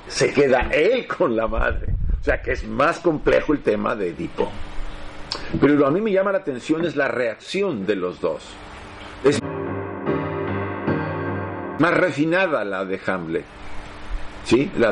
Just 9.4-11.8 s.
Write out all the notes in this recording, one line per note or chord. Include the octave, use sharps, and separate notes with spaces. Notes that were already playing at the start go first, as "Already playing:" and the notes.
Already playing: G1 F2 D#3 G3 C#4
G1
F2 D#3 G3 C#4
G1
F2 D#3 G3 C#4
G1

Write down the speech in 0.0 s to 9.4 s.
se queda él con la madre. O sea que es más complejo el tema de Edipo. Pero lo a mí me llama la atención es la reacción de los dos. Es